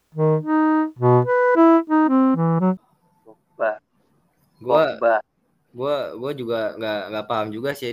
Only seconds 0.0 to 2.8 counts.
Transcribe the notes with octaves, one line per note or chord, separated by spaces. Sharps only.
D#3
D#4
B2
B4
E4
D#4
C4
E3
F#3